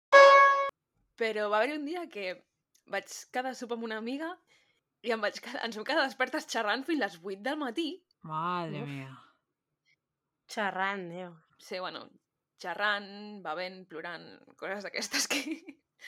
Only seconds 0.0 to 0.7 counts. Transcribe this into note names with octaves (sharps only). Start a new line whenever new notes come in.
C#5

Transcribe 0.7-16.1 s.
Però va haver un dia que vaig quedar a sopar amb una amiga i em vaig quedar, ens vam quedar despertes xerrant fins les 8 del matí. Madre Uf. mía. xerrant, Déu. Sí, bueno, xerrant, bevent, plorant, coses d'aquestes que...